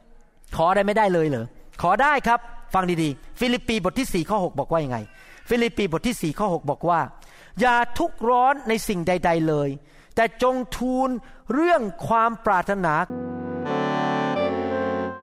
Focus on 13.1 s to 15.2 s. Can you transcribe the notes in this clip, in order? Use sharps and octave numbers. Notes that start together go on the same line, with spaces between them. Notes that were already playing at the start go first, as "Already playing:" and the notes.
Already playing: F#2 E3 B3
D3 F#3 A3 C4
F#2 F#3 A3 C4 D5
C5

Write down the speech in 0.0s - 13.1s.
ขออะไรไม่ได้เลยเหรอขอได้ครับ ฟังดีๆ ฟิลิปปีบทที่4ข้อ6บอกว่ายังไง ฟิลิปปีบทที่ 4 ข้อ 6 บอกว่า อย่าทุกข์ร้อนในสิ่งใด ๆเลยแต่จงทูลเรื่องความปรารถนา